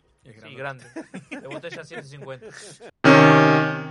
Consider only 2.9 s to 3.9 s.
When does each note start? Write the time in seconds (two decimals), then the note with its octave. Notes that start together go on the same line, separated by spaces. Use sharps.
3.04 C3 D#3 C#4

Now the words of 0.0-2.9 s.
Es Sí, grande. De botella 150.